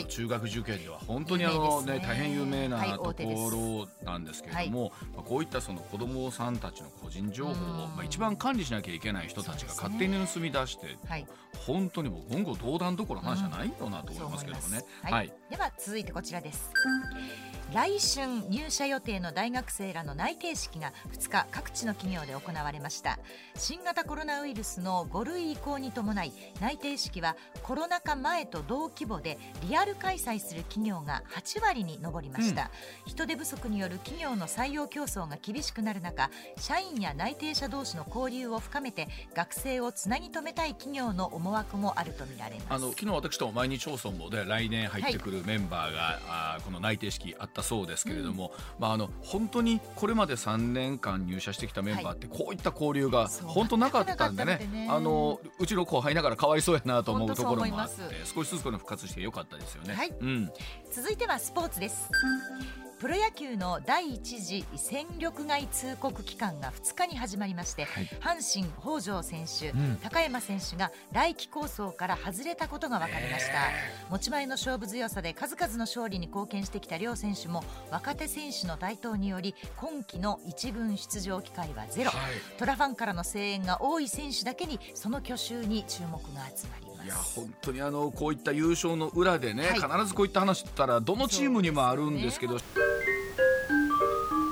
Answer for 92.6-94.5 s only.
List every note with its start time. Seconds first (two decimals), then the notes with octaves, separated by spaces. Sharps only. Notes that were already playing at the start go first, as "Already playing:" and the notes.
92.76 G4 A#4 D5 G6
93.01 C7
93.07 G4 A#6
93.38 C5 G#6
93.69 D4 G6
93.90 D6
94.00 G4 A#4 D5
94.11 D#6
94.31 D#4 D6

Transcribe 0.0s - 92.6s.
と中学受験では本当にあの、ね。大変有名はいなところなんですけれども、まあ、こういったその子どもさんたちの個人情報を、まあ、一番管理しなきゃいけない人たちが勝手に盗み出して、はい。本当にもう言語道断どころの話じゃないよなと思いますけどもね。はい。はい。では続いてこちらです 来春入社予定の大学生らの内定式が2日各地の企業で行われました。新型コロナウイルスの5類移行に伴い内定式はコロナ禍前と同規模でリアル開催する企業が8割に上りました、人手不足による企業の採用競争が厳しくなる中社員や内定者同士の交流を深めて学生をつなぎ止めたい企業の思惑もあるとみられます。あの昨日私とも毎日放送もで来年入ってくるメンバーが、あーこの内定式あったそうですけれども、まああの本当にこれまで3年間入社してきたメンバーってこういった交流が本当なかったんでねね。あのうちの後輩ながらかわいそうやなと思うところもあって少しずつこの復活してよかったですよね。はい。うん、続いてはスポーツです プロ野球の第一次戦力外通告期間が2日に始まりまして、はい。阪神北条選手、うん。高山選手が来季構想から外れたことが分かりました、持ち前の勝負強さで数々の勝利に貢献してきた両選手も若手選手の台頭により今季の一軍出場機会はゼロ、はい。トラファンからの声援が多い選手だけにその去就に注目が集まります。いや本当にあのこういった優勝の裏でね、はい。必ずこういった話ったらどのチームにもあるんですけどね。